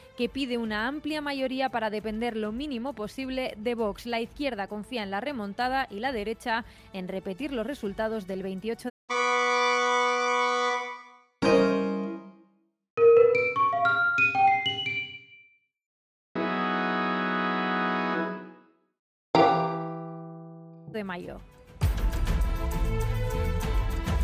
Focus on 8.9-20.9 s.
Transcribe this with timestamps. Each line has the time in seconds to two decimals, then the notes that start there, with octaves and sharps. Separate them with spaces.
9.10 B3 B5 C#6 D6
11.42 G3 C#4 E4 A#4 C5 D#5
12.97 A#4
13.17 B4
13.35 D7
13.56 C#6
13.73 F5
13.85 F6
14.18 D#7
14.35 G5
14.47 C7
14.66 F#7
14.86 D7
16.35 F#3 B3 D#4 E4 G#4
19.35 E3 G4 F5 G5 A#5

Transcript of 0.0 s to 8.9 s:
que pide una amplia mayoría para depender lo mínimo posible de Vox. La izquierda confía en la remontada y la derecha en repetir los resultados del 28